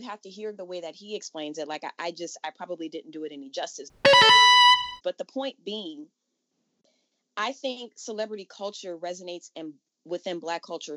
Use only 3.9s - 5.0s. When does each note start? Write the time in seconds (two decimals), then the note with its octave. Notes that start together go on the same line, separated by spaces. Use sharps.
4.06 C#5
4.13 B5
4.21 A4
4.29 B5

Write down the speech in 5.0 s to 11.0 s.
But the point being, I think celebrity culture resonates in within Black culture